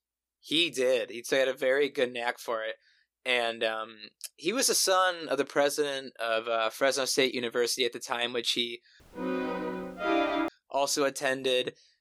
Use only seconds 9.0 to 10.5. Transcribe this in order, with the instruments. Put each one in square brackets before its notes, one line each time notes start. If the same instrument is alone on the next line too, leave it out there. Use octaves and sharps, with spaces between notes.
[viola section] F#3 C4 D#4 B4
D4 E4 G4 D#5 F5